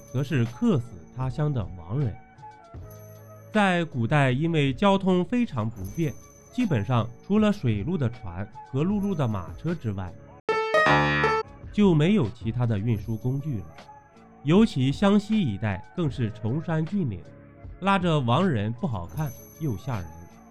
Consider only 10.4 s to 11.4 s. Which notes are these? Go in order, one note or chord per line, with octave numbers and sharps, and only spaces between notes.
A4
D#5
D2
A4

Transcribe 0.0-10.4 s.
则是客死他乡的亡人。在古代，因为交通非常不便，基本上除了水路的船和陆路的马车之外，